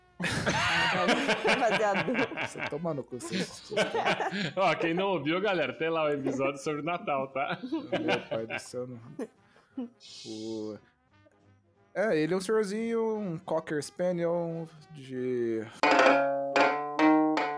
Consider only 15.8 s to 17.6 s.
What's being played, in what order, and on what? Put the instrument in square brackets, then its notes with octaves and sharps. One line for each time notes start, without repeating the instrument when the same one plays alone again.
[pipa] D3
C#3
C3
C#3
C#3
D3
D#3
D3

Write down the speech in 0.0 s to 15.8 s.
Fazer adulto. Você toma no cu, você, você, Ó, quem não ouviu, galera, tem lá o episódio sobre o Natal, tá? Meu pai do céu. Não. O... É, ele é um senhorzinho, um Cocker Spaniel de.